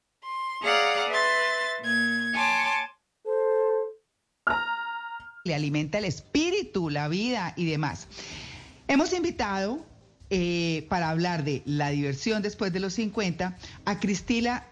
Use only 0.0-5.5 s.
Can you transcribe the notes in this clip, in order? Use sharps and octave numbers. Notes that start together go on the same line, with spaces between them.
C6
G#4 C#5 D5 F5 F#5 A#5
B4 E5 C6 A6
A#2 G#6
C#5 G#5 A5 C6 D6
A4 C5
A#5 F6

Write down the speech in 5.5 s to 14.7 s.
le alimenta el espíritu, la vida y demás. Hemos invitado eh, para hablar de la diversión después de los 50 a Cristina,